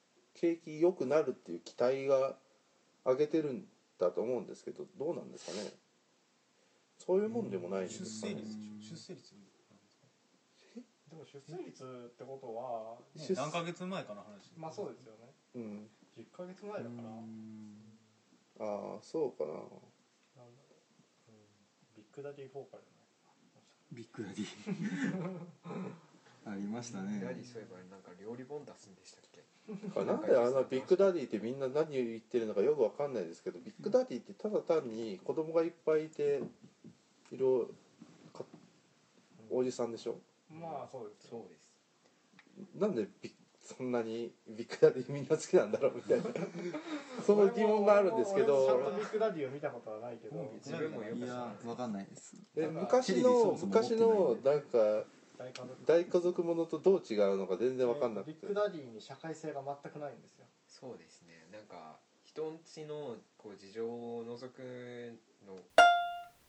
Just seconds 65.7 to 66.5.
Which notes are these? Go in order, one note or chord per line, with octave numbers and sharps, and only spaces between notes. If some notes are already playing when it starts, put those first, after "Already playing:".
F5